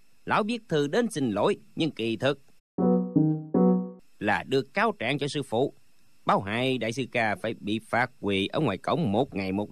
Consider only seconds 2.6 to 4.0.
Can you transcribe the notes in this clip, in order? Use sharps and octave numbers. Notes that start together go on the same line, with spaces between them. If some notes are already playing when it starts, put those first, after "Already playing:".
F#3 B3
D#3
F#3 B3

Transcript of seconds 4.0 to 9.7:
là đưa cáo trạng cho sư phụ. Báo hại đại sư ca phải bị phạt quỳ ở ngoài cổng một ngày một